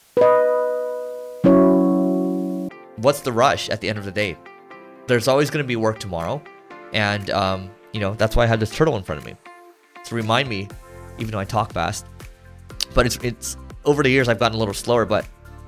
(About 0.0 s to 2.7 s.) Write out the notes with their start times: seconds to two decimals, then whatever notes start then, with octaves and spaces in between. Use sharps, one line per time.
0.17 B4 D#5
1.44 F#3 C#4 E4 C#5